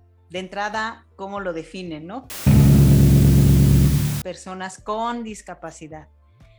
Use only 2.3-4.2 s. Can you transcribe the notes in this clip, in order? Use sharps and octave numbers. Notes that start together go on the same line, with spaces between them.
D1 C#2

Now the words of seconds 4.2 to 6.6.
Personas con discapacidad.